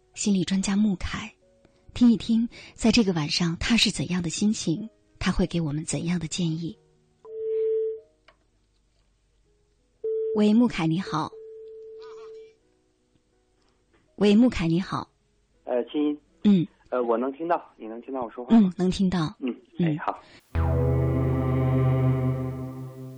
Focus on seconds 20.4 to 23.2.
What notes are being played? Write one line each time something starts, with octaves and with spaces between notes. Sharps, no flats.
E2 C3